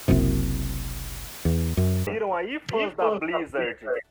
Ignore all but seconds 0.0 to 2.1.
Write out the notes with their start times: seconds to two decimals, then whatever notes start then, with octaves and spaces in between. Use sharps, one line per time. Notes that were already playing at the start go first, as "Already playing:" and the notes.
0.08 F#1 C2 F#2 C3
1.45 E2
1.77 F#2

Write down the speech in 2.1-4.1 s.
ouviram aí, fãs da Blizzard?